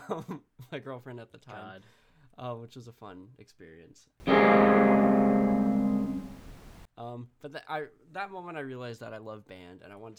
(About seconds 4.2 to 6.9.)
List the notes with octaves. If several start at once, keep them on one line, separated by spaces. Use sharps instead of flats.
C#3 G3 G#3 A#3 C4 G#4